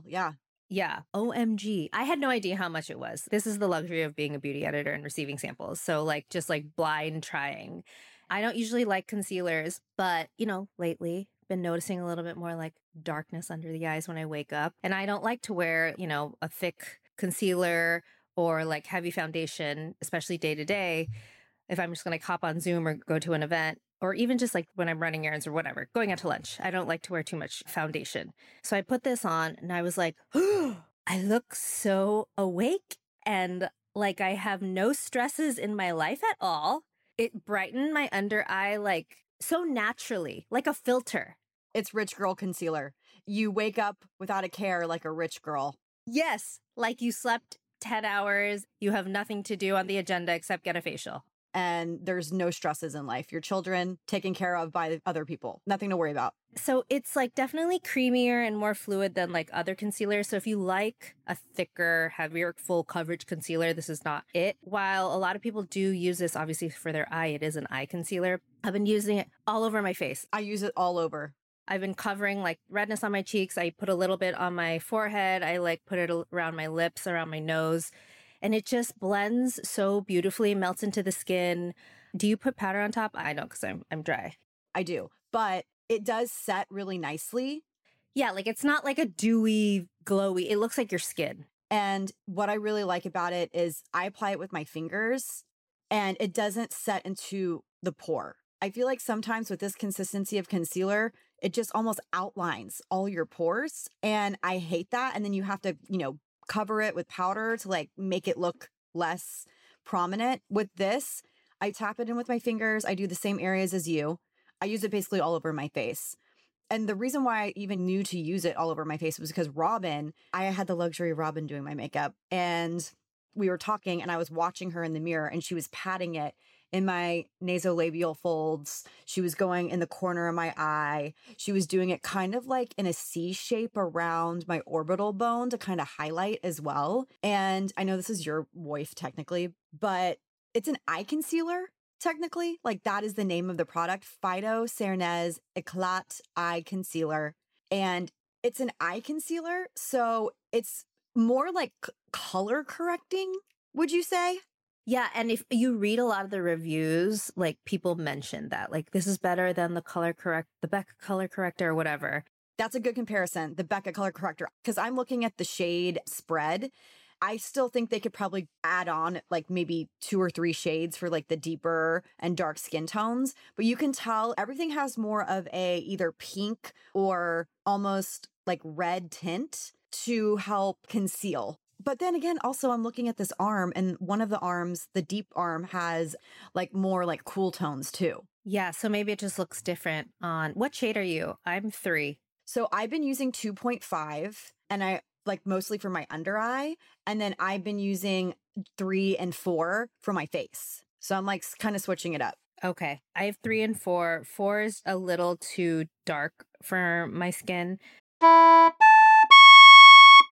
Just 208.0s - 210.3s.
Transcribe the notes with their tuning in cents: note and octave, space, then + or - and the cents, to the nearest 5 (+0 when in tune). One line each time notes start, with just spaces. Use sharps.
E4 +0
A5 -10
C#6 -10